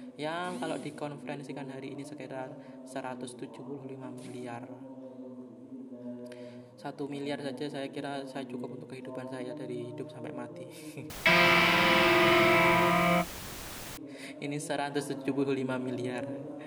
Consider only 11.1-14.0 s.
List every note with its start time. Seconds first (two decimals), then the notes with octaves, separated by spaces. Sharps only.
11.27 F3 E4